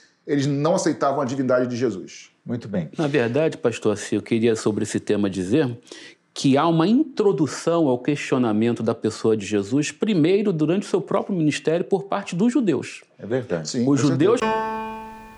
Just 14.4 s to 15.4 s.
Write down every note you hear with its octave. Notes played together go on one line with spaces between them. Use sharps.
A3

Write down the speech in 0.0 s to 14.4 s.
eles não aceitavam a divindade de Jesus. Muito bem. Na verdade, pastor, assim, eu queria sobre esse tema dizer que há uma introdução ao questionamento da pessoa de Jesus, primeiro durante o seu próprio ministério, por parte dos judeus. É verdade. Sim, Os judeus